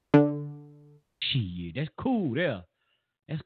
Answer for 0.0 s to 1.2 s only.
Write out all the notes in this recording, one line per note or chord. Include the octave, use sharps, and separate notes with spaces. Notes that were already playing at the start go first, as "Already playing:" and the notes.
D3